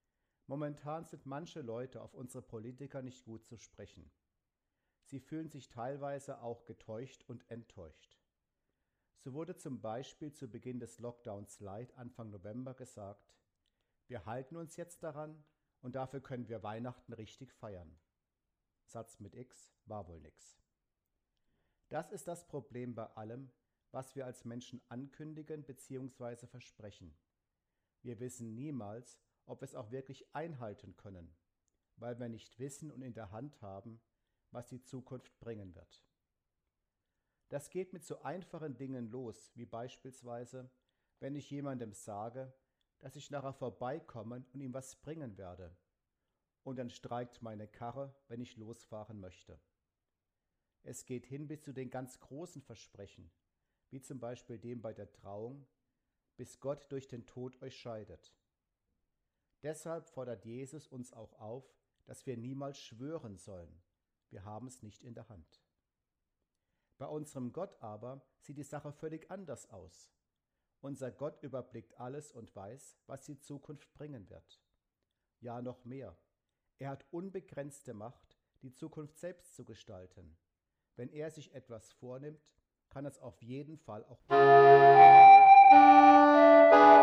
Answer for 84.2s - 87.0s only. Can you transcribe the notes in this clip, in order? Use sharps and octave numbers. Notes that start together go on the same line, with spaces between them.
C#3 F4 G#4
G5
D4
E5
D4 G#4 B4